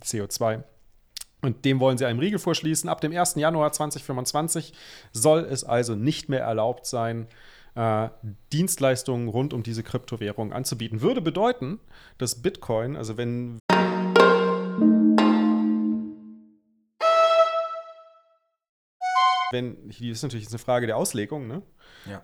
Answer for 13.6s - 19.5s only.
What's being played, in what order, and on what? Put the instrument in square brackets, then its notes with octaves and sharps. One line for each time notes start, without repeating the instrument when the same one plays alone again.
[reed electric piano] F#3 [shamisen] A#3 D#4
[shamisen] A#4 C5
[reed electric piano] A3 D#4
[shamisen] F3
[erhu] E5
[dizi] F#5
[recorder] C6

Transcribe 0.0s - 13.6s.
CO2. Und dem wollen sie einen Riegel vorschließen. Ab dem 1. Januar 2025 soll es also nicht mehr erlaubt sein, äh, Dienstleistungen rund um diese Kryptowährung anzubieten. Würde bedeuten, dass Bitcoin, also wenn,